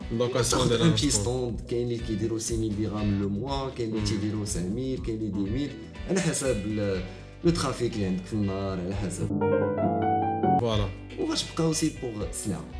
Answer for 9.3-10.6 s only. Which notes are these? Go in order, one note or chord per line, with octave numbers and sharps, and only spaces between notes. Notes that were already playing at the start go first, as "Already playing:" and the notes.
Already playing: G#1 G2 D3
A#4
C5
B4
E5
A1 G2 E3 A3 F5
F#5
G5
C#3 F#3 A3 F#5